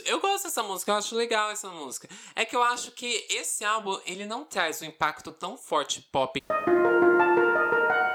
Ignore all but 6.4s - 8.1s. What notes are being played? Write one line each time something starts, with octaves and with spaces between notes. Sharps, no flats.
D#5
F4
A#4
F4
A5
A#4
D#5
A#4
F#5